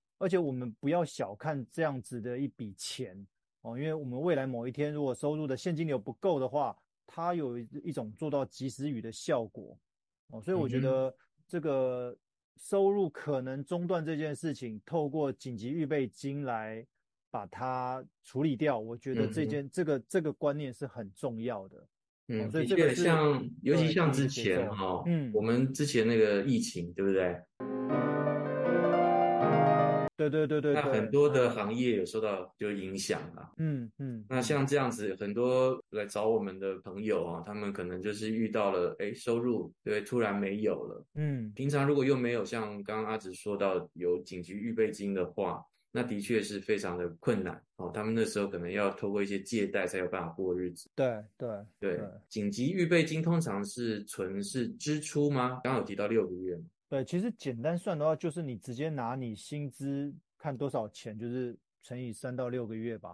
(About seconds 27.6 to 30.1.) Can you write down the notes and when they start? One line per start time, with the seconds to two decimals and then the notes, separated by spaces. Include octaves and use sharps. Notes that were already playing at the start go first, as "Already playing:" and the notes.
Already playing: B2 G#3 C4
27.89 D3 G3 B3 D4 D#5
28.27 D5
28.46 C5
28.64 F3 B3 D4 B4
28.74 C5
28.84 D5
28.93 F5
29.03 G5
29.21 F5
29.40 C3 D#3 G#3 D#5
29.53 F5
29.66 D#5
29.79 D5